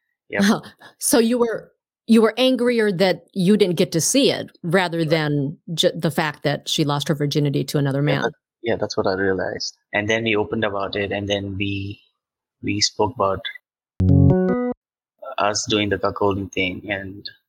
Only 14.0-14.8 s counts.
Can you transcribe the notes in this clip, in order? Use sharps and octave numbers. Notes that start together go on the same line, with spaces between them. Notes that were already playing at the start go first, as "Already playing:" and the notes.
Already playing: F#2
C#3
F#3
B3